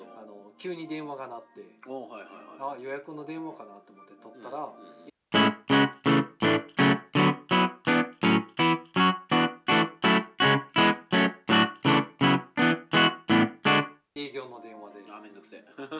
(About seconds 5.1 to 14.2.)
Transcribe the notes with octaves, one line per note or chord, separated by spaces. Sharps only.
A2 G#3 C#4 E4
C#3 G#3 C#4 F#4
C#3 E3 A3
A2 E3 A3 D4
C#3 F#3 A3 C#4
D3 F#3 B3
F#3 B3 E4
E3 B3 D4
A2 F#3 C#4
E3 B3 E4
F#3 C#4 F#4
E3 B3 D4 F#4
E3 A3 D4 F#4
F#3 A3 C#4 E4
C#3 G#3 C#4 F#4
E3 G#3 B3 E4
F#3 A3 C#4
A2 F#3 A3 D4 F#4
C#3 E3 A3 D4
C#3 F#3 B3 E4
E3 B3 D4
E3 G#3 B3 F#4
A2 E3 B3 D4
D3 G#3 D4 F#4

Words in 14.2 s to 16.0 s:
営業の電話で。いあめんどくせえ。